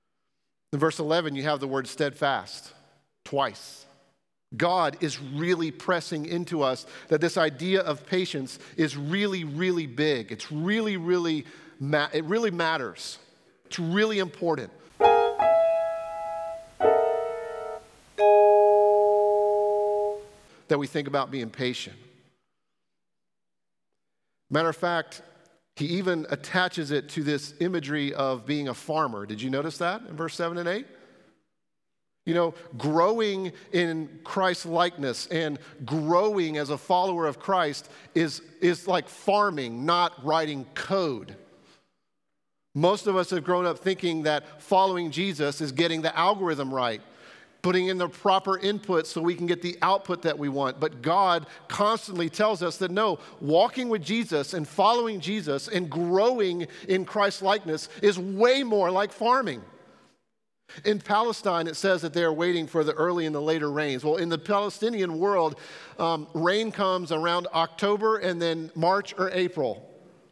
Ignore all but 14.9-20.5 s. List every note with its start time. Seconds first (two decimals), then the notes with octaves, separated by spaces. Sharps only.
15.00 G#4 A#4 F5 G5 G#5
15.39 E5 G#5
16.80 A4 A#4 D#5 E5 F#5
18.18 G#4 D#5 G#5